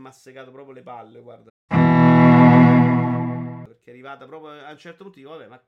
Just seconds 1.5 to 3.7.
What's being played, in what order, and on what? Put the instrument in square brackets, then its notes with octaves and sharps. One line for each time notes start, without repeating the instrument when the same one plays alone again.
[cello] B2 E3